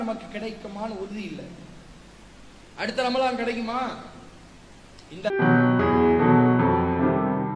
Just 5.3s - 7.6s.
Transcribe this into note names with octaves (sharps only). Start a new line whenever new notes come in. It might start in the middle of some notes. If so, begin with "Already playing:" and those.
Already playing: G4
B2 F#3
E2 G#4
B2 F#3 A4
F2 A4
C3 D#3 G3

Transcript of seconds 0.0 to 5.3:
நமக்கு கிடைக்குமான்னு உறுதி இல்லை. அடுத்த ரமலான் கிடைக்குமா? இந்த